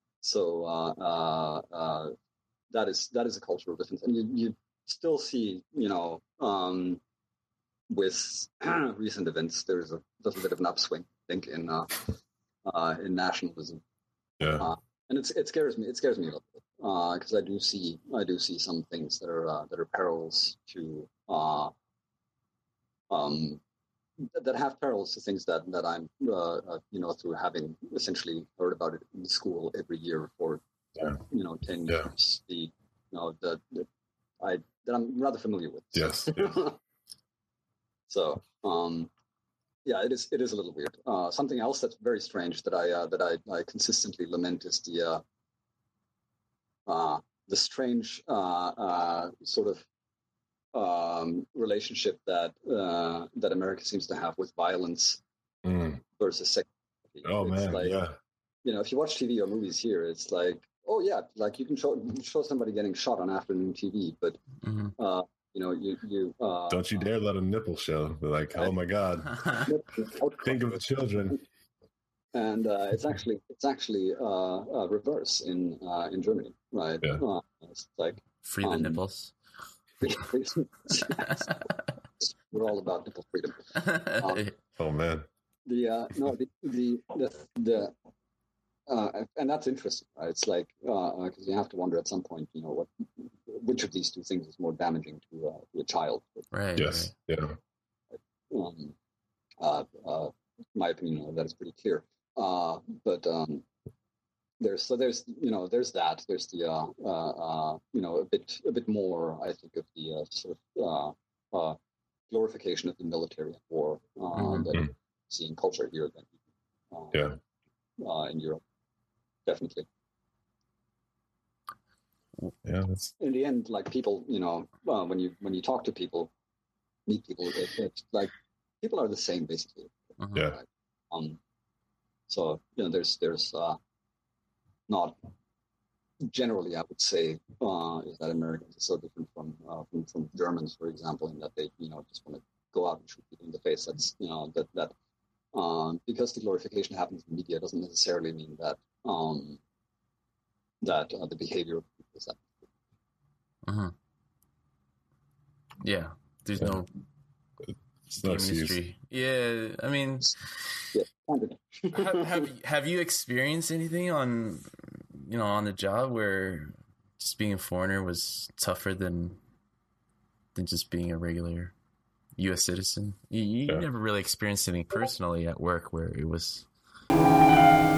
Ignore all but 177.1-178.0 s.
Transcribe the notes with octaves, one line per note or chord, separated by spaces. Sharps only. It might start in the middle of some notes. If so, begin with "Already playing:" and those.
Already playing: D#2 C#3 E3 G5
G5
G5
F#5
F5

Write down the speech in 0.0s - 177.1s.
So uh, uh, that is that is a cultural difference, and you you still see you know um, with recent events there's a little bit of an upswing, I think, in uh, uh, in nationalism. Yeah. Uh, and it's, it scares me. It scares me a little bit because I do see I do see some things that are uh, that are perils to uh, um, that have perils to things that that I'm uh, uh, you know through having essentially heard about it in school every year for Yeah. you know ten Yeah. years. The you know the, the I that I'm rather familiar with. Yes. yes. so um, yeah, it is it is a little weird. Uh, something else that's very strange that I uh, that I, I consistently lament is the uh, uh, the strange uh, uh, sort of um, relationship that uh, that America seems to have with violence Mm. versus sex. Oh It's man, like, yeah. you know, if you watch TV or movies here, it's like, oh yeah, like you can show you can show somebody getting shot on afternoon TV, but Mhm. You know, you you uh, Don't you dare let a nipple show. They're like, oh my god, think of the children. and uh, it's actually it's actually uh, uh, reverse in uh, in Germany, right? Yeah. Uh, it's like Free the Um, nipples. we're all about nipple freedom. Oh man, The uh, no the the the, the uh, and that's interesting. Right? It's like because you have to wonder at some point, you know, what which of these two things is more damaging to, uh, to a child. right. yes, yeah, Um, uh, uh, my opinion of that is pretty clear. Uh, but um, there's so there's you know there's that there's the uh, uh, uh, you know a bit a bit more I think of the uh, sort of uh, uh, glorification of the military and war uh, Mhm. that we see in culture here than uh, Yeah. uh, in Europe definitely. yeah. That's in the end, like people, you know, uh, when you when you talk to people, meet people, it, it's like people are the same basically. Mhm. Yeah. Right? Um, so you know, there's there's uh, not generally, I would say, uh, is that Americans are so different from, uh, from from Germans, for example, in that they you know just want to go out and shoot people in the face. That's you know that that um, because the glorification happens in media doesn't necessarily mean that um, that uh, the behavior of people is that. Mm-hmm. Yeah. There's Yeah. no it's no game Yeah. I mean, Yeah, have, have you- have you experienced anything on you know on the job where just being a foreigner was tougher than than just being a regular U.S. citizen? You, you Yeah. never really experienced anything personally at work where it was